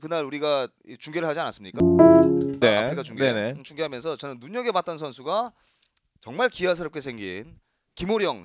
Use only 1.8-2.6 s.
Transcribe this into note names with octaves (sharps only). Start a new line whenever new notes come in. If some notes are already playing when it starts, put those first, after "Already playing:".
Already playing: F#2 F3
C#3 E4